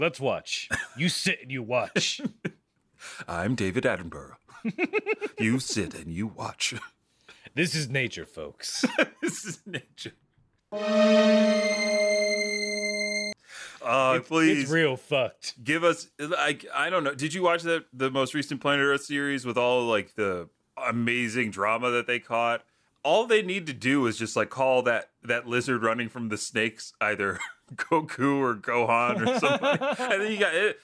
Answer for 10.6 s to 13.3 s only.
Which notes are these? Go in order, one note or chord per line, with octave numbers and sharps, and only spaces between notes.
G#3 A3 D#5
C7
G#3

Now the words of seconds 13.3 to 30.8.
Uh, please It's real fucked. give us like I don't know. Did you watch that the most recent Planet Earth series with all like the amazing drama that they caught? All they need to do is just like call that that lizard running from the snakes either Goku or Gohan or something, and then you got it.